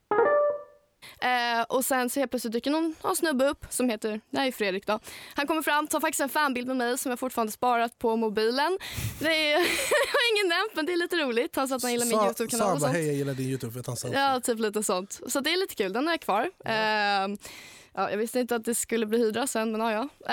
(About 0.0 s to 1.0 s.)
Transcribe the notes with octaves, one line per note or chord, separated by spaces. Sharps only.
G#4
A#4
D5